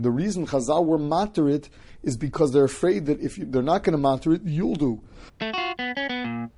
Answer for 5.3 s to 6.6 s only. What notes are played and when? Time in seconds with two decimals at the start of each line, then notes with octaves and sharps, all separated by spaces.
5.42 A3
5.54 F4 F#4
5.79 B3
5.97 C#4
6.09 B3
6.24 A#2